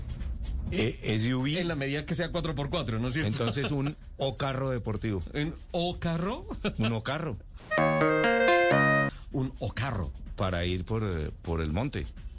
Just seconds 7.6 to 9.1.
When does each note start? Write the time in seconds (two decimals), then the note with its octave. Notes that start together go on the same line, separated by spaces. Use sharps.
7.71 D#5
7.78 D#2 C#5
8.01 D#3
8.09 C5
8.24 A#3
8.40 C5
8.48 F4
8.71 C#2 D#5